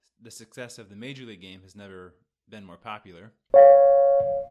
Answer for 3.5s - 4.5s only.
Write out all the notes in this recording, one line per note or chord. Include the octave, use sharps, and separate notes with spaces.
C#5 F5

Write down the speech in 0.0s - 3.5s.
the success of the major league game has never been more popular.